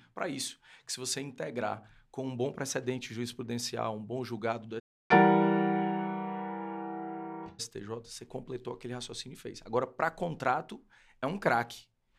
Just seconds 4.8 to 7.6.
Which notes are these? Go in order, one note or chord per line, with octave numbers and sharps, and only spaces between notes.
E3 G3 A#4 F#5 A6 D7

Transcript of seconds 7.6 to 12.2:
STJ, você completou aquele raciocínio e fez. Agora, para contrato, é um craque.